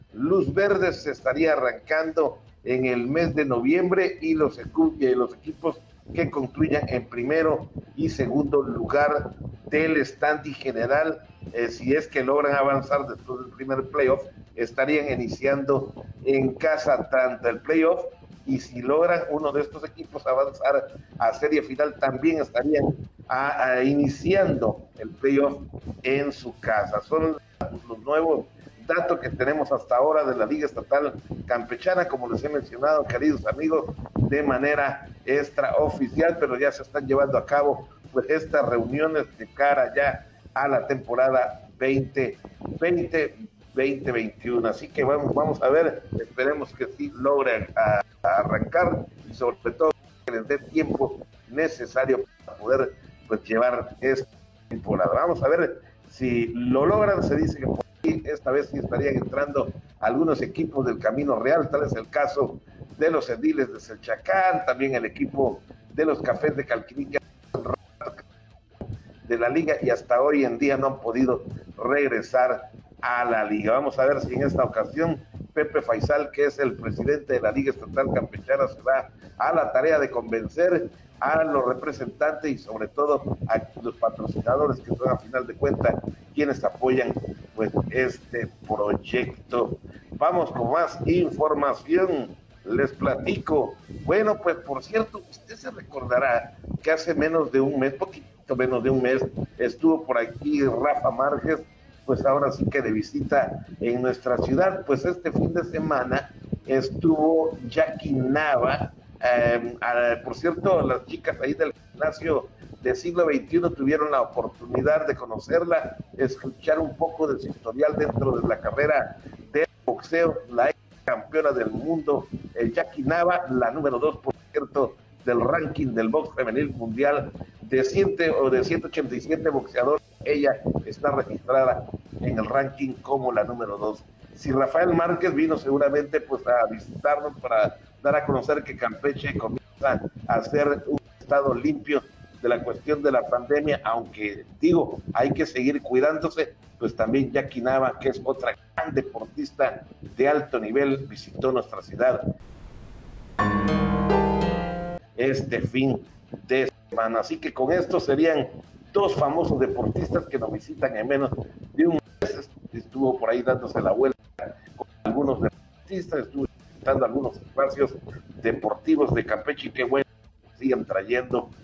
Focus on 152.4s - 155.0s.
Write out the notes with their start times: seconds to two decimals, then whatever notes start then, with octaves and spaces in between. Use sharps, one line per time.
153.39 G1 C2 G#2 C#6 A6
153.68 D#3
154.10 G4 G#4 B4 A5
154.41 F3